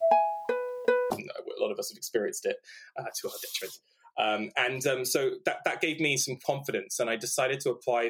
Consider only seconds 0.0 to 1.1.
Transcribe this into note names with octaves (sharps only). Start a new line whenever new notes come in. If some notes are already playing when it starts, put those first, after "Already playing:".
Already playing: E5
G#5
B4
B4